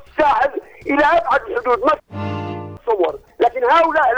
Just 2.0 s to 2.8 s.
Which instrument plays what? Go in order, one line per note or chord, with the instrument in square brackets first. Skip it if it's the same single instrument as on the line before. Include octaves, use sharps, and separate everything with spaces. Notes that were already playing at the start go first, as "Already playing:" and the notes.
[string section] G2 D#3 G#3 D4 F4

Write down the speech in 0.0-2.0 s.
الساحل إلى أبعد الحدود ما